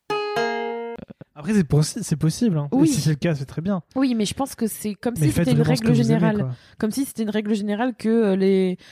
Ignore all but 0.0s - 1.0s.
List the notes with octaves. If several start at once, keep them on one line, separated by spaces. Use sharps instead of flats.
G#4
A#3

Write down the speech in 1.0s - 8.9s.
Après, c'est possi- c'est possible. Hein. Oui. Et si c'est le cas, c'est très bien. oui, mais je pense que c'est comme Mais si c'était une règle aimez, générale. comme si c'était une règle générale que euh, les